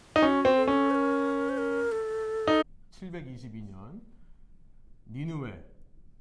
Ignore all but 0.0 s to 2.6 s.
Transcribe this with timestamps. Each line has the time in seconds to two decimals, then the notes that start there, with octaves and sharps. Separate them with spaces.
0.16 D#4
0.22 C#4 F#4
0.45 C4
0.56 A4
0.68 C#4
0.91 C5
0.95 A#4
1.49 C5
1.58 A#4
1.92 A4
2.48 D#4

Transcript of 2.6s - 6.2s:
722년 니누웨